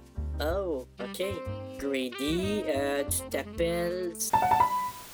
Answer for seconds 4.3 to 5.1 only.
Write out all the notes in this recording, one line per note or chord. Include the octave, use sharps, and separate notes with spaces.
A5
F#5
A5
B5